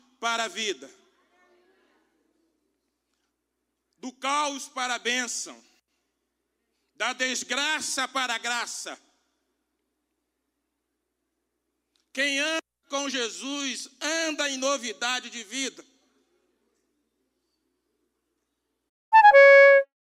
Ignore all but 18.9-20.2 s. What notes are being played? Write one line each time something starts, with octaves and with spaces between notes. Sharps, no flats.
A5
G#5
C#5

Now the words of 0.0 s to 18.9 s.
para a vida, do caos para a bênção, da desgraça para a graça. Quem anda com Jesus anda em novidade de vida.